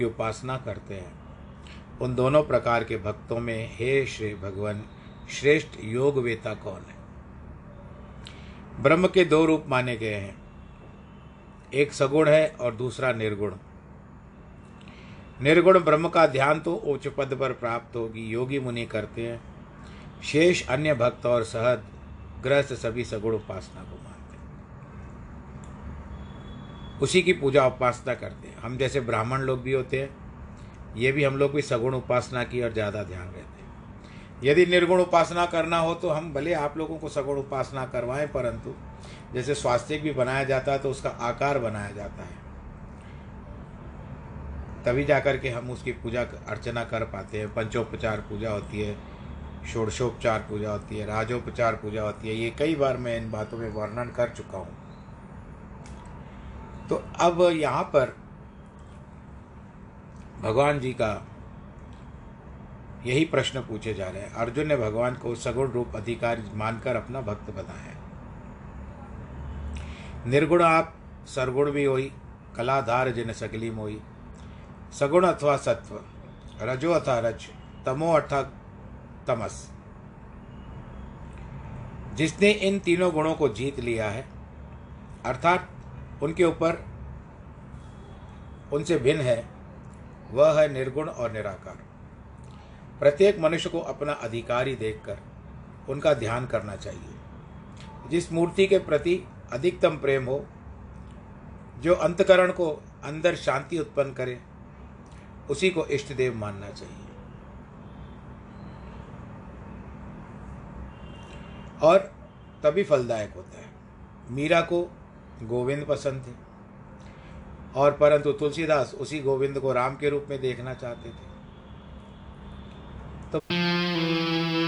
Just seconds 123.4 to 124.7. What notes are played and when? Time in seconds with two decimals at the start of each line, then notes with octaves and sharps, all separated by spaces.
123.51 F3
123.95 E3